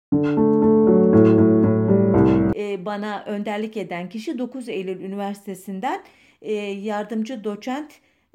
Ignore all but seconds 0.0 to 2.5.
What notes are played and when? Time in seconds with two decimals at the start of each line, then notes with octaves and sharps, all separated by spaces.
0.12 D3
0.37 A3
0.62 A3
0.87 F#3
1.13 A2
1.38 A2
1.64 A2
1.88 G3
2.14 C2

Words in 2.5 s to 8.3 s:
bana önderlik eden kişi 9 Eylül Üniversitesi'nden yardımcı doçent